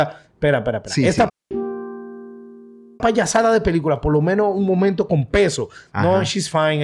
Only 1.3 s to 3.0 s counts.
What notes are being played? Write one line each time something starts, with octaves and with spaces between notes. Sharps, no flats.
A#3 F4 G4